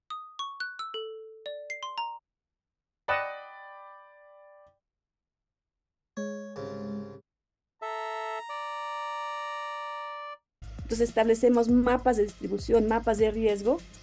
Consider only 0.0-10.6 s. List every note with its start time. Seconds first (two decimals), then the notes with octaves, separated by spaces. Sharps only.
0.10 D#6
0.39 C#6
0.60 F#6
0.79 E6
0.94 A4
1.46 D5
1.70 C7
1.83 C6
1.98 A#5
3.08 D5 D#5 F#5 G5 A5 B5
6.17 G#3 C#5
6.56 C2 G#2 C#3
7.82 A4 E5 A#5
8.49 D5